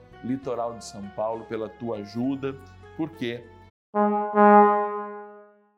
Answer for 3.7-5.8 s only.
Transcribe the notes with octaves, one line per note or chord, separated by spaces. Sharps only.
G#3
G#3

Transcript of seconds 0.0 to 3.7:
litoral de São Paulo, pela tua ajuda, porque